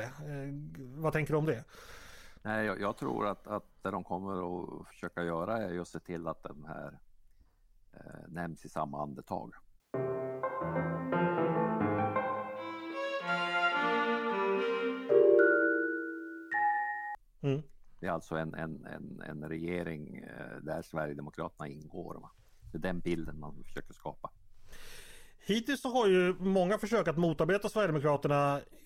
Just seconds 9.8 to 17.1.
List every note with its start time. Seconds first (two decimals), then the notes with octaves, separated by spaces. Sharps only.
9.94 C3
10.43 C5
10.61 E2
10.76 C4
11.12 F3
11.38 E3
11.55 A3
11.80 G#2
11.98 G5
12.16 C5
12.58 E4
12.93 C#5
13.23 F3 F5
13.76 A#3 D4
14.29 G3
14.58 C4 A#4
15.09 F4 G4 G#4 A#4 D5
15.39 E4 F6 F#6
16.52 G#5 A6 A#6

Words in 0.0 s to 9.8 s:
Eh, vad tänker du om det? Nej, jag, jag, tror att, att det de kommer att försöka göra är att se till att den här eh, nämns i samma andetag.